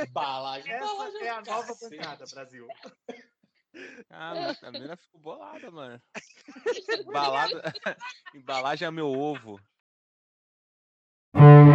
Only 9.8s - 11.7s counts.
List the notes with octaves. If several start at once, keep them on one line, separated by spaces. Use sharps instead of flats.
D3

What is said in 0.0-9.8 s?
Embalagem. Essa é a nova cacete. bancada, Brasil. Ah, mas a menina ficou bolada, mano. Embalada... Embalagem é meu ovo.